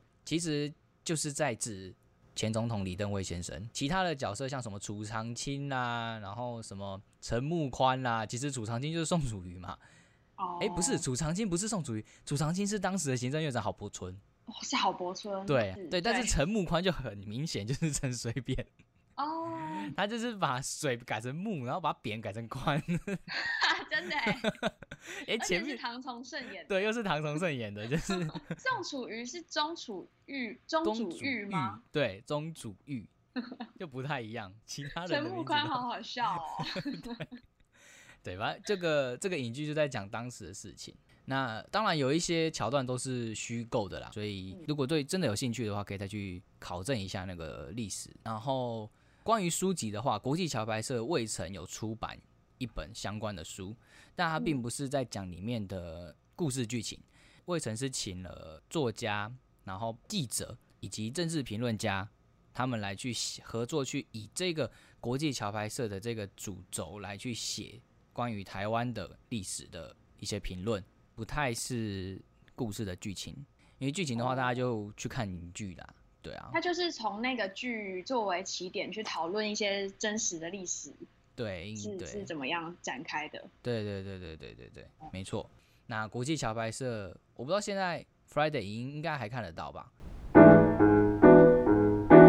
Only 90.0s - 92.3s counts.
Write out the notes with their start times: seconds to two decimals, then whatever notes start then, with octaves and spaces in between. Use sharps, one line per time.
90.35 G#2 E3 A3 D4
90.79 G#2
91.22 E3 B3 D4 F#4
91.66 G#2
92.10 E3 B3 D4 F#4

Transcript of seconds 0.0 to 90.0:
其实就是在指前总统李登辉先生，其他的角色像什么楚长青啊，然后什么陈木宽啦，其实楚长青就是宋楚瑜嘛。哦，哎，不是楚长青，不是宋楚瑜，楚长青是当时的行政院长郝柏村。哦，是郝柏村。对对，但是陈木宽就很明显就是陈水扁。哦，他就是把水改成木，然后把扁改成宽。真的哎，哎，前面是唐崇盛演的，对，又是唐崇盛演的，就是宋楚瑜是钟楚玉，钟楚玉吗？对，钟楚玉就不太一样，其他人陈木宽好好笑哦。对吧？这个这个影剧就在讲当时的事情。那当然有一些桥段都是虚构的啦，所以如果对真的有兴趣的话，可以再去考证一下那个历史。然后关于书籍的话，国际桥牌社未曾有出版一本相关的书，但它并不是在讲里面的故事剧情。未曾是请了作家、然后记者以及政治评论家，他们来去合作，去以这个国际桥牌社的这个主轴来去写关于台湾的历史的一些评论。不太是故事的剧情，因为剧情的话，大家就去看影剧啦。对啊，他就是从那个剧作为起点去讨论一些真实的历史，对，是是怎么样展开的？对对对对对对对，没错。那国际桥牌社，我不知道现在 Friday 应应该还看得到吧？